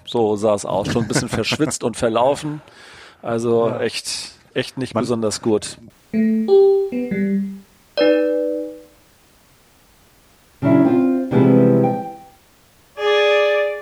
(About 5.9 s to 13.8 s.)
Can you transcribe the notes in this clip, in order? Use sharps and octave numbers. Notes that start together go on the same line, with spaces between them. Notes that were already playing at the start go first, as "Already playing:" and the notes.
A3
G4
B3
G3
D#4 B4 D5
C#3 F#3 D4 E4
C4 F4
C3 E3 F3 G3 G#3 B3
G5
G#4 D5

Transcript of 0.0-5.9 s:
So sah es aus. Schon ein bisschen verschwitzt und verlaufen. Also ja. echt, echt nicht man, besonders gut.